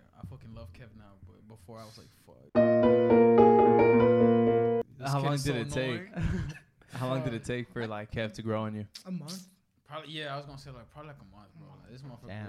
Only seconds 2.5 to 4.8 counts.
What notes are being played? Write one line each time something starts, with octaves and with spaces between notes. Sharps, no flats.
A#2 D#5
A#2 B4
A#3 A#4
A#3 G#4
G#4
A#2
A#4
A#2
B4
A#3
A#3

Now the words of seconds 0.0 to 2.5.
I fucking love Kev now. But before I was like, fuck.